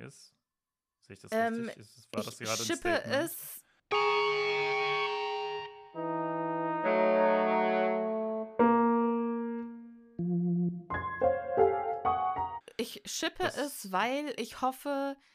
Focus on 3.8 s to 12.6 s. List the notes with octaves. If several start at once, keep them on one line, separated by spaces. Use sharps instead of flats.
G#4 G5 A#5 C#6
E3 D#4
F#3 A3 C#5
A#3
F3
C6 G#6
C5 C#5 F5
G4 A4 F5 G#5
F#5 G#5 C#6 D#6
A#5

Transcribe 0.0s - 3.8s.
ist. Sehe ich das ähm, richtig? Ist, war das ich gerade schippe es,